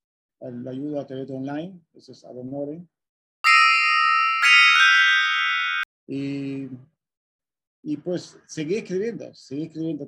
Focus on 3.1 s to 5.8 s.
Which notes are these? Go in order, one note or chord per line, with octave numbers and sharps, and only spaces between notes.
D#6 E6 A#6 C7 D7 D#7
F6 G#6 B6 C#7 D#7 F7
F#6 G6